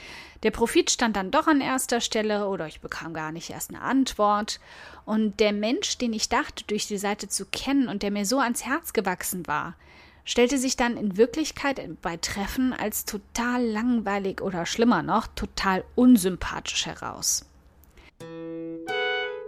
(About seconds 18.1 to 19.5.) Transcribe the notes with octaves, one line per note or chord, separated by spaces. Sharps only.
E3
G#4 A4 B4 F#5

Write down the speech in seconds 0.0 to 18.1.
Der Profit stand dann doch an erster Stelle oder ich bekam gar nicht erst eine Antwort. Und der Mensch, den ich dachte, durch die Seite zu kennen und der mir so ans Herz gewachsen war, stellte sich dann in Wirklichkeit bei Treffen als total langweilig oder schlimmer noch, total unsympathisch heraus.